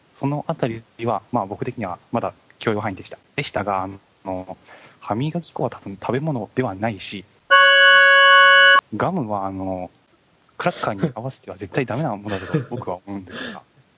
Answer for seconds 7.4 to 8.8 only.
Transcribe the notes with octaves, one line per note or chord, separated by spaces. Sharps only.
C#5 F#6